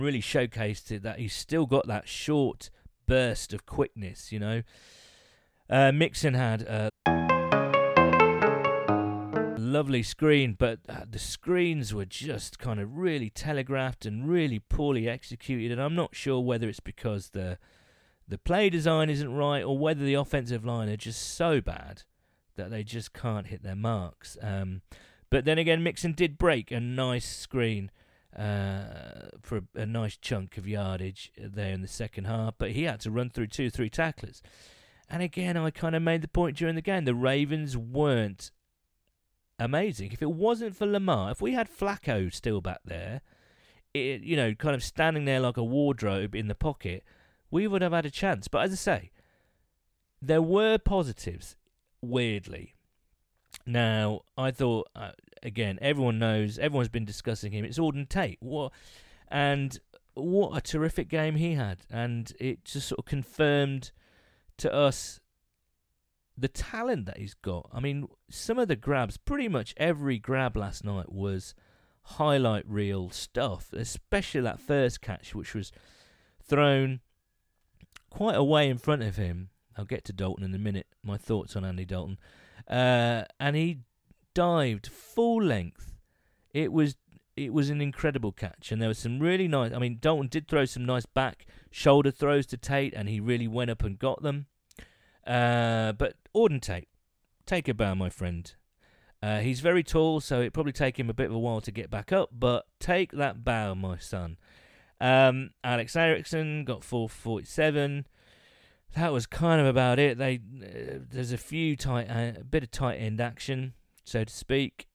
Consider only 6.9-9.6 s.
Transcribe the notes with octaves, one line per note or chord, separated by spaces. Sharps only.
E2 G#5
C5
C#3 G#3 D#5
C#5
E2 C5
C5
A4
C#3 G#3 A4
C#5
G#2 D#5
D#3 A3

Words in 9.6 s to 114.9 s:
lovely screen, but uh, the screens were just kind of really telegraphed and really poorly executed. And I'm not sure whether it's because the the play design isn't right or whether the offensive line are just so bad that they just can't hit their marks. Um, but then again, Mixon did break a nice screen uh, for a, a, nice chunk of yardage there in the second half, but he had to run through two, three tacklers. And again, I kind of made the point during the game the Ravens weren't amazing. If it wasn't for Lamar, if we had Flacco still back there, it, you know, kind of standing there like a wardrobe in the pocket, we would have had a chance. But as I say, there were positives, weirdly. Now, I thought, uh, again, everyone knows, everyone's been discussing him. It's Auden Tate. What, and what a terrific game he had. And it just sort of confirmed to us the talent that he's got. I mean, some of the grabs, pretty much every grab last night was highlight reel stuff, especially that first catch, which was thrown quite a way in front of him. I'll get to Dalton in a minute. My thoughts on Andy Dalton, uh, and he dived full length. It was it was an incredible catch, and there was some really nice. I mean, Dalton did throw some nice back shoulder throws to Tate, and he really went up and got them. Uh, but Auden Tate, take a bow, my friend. Uh, he's very tall, so it probably take him a bit of a while to get back up. But take that bow, my son. Um, Alex Erickson got 447. That was kind of about it. They uh, there's a few tight, uh, a bit of tight end action, so to speak,